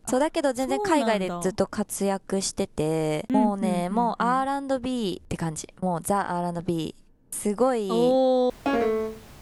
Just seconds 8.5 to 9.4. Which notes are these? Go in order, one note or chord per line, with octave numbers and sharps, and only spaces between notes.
C#4
A#3
A3